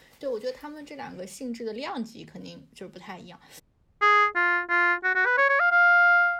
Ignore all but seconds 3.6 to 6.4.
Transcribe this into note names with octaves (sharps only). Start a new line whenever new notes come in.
G#4
F4
F4
F#4
F#4
B4
C#5
C#5
F5
F5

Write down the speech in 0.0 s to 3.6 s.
对，我觉得他们这两个性质的量级肯定就是不太一样。